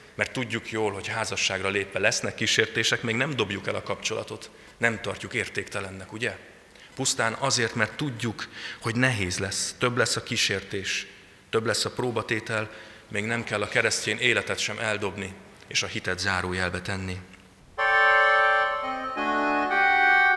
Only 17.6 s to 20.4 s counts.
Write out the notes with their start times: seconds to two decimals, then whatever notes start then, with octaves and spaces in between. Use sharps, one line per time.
17.78 A4 C#5 D5 G5 C6
18.83 C4 D#5
19.16 A3 D4 F#4 D#5 G#5
19.70 F#4 G4 F#5 G5